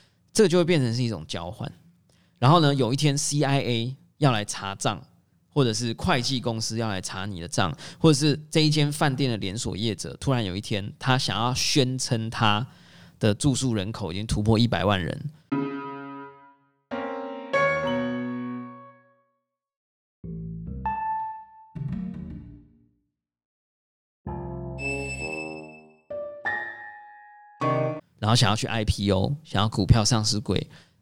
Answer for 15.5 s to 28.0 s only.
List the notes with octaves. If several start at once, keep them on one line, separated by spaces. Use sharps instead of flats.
C#3
A#3 C4 C#4
D#2 C#5 C#7
B2 A#5 F#7
A1
C2
A5
C3 D#3
F#3 A#3
D#2
A#1
C2 F3
C#3 E7
D#2
D5
G#5 A6 A#6
C3 D#3 D4 C#6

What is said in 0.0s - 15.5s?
这个就会变成是一种交换。然后呢，有一天 CIA 要来查账，或者是会计公司要来查你的账，或者是这一间饭店的连锁业者突然有一天他想要宣称他的住宿人口已经突破一百万人，